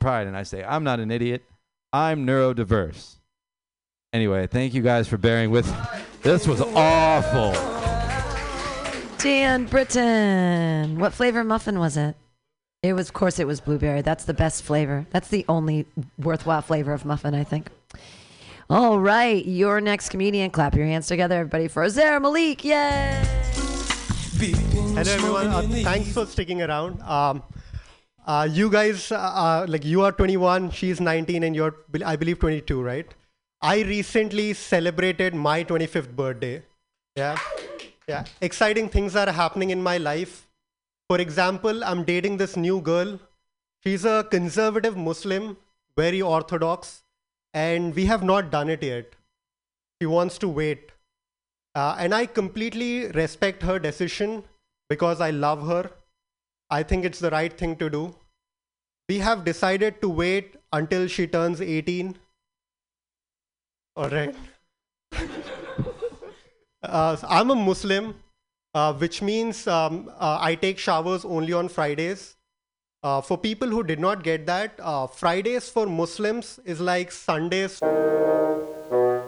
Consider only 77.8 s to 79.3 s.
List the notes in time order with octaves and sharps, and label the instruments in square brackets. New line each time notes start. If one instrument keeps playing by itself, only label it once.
[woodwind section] C2 D#3
B2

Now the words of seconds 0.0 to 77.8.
pride, and I say, I'm not an idiot, I'm neurodiverse. Anyway, thank you guys for bearing with. This was awful. Dan Britton. What flavor muffin was it? It was, of course, it was blueberry. That's the best flavor. That's the only worthwhile flavor of muffin, I think. All right, your next comedian. Clap your hands together, everybody, for Azar Malik. Yay! Hello everyone, uh, thanks for sticking around. Um, Uh, you guys, uh, uh, like you are 21, she's 19, and you're, I believe, 22, right? I recently celebrated my 25th birthday. Yeah. Yeah. Exciting things are happening in my life. For example, I'm dating this new girl. She's a conservative Muslim, very orthodox, and we have not done it yet. She wants to wait. Uh, and I completely respect her decision because I love her. I think it's the right thing to do. We have decided to wait until she turns 18. All right. uh, so I'm a Muslim, uh, which means um, uh, I take showers only on Fridays. Uh, for people who did not get that, uh, Fridays for Muslims is like Sundays